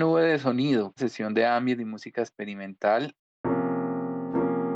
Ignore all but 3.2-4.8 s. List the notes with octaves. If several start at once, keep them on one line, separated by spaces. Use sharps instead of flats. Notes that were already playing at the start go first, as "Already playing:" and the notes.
C3 F3 A#3 C#4
C3 F3 A#3 C#4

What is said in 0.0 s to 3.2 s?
nube de sonido, sesión de ambient y música experimental.